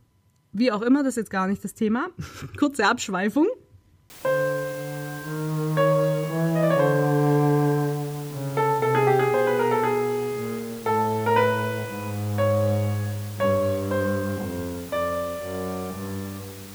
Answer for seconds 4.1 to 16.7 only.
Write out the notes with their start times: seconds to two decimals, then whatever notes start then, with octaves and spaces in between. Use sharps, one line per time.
4.24 D3 C5
4.75 D3
5.26 D#3
5.77 C#5
6.28 E3
6.55 D#5
6.63 D5
6.70 C#5
6.79 D3 C5
8.32 C#3
8.57 A4
8.82 C3 A4
8.95 G#4
9.07 G4
9.19 G#4
9.33 B2 C5
9.47 B4
9.59 A#4
9.71 A4
9.83 G#4
10.35 A#2
10.85 A2 A4
11.26 A#4
11.36 B4
11.87 G#2
12.38 C#5
13.40 G2 C#5
13.91 C5
14.41 F2
14.92 F2 D5
15.42 F#2
15.94 G2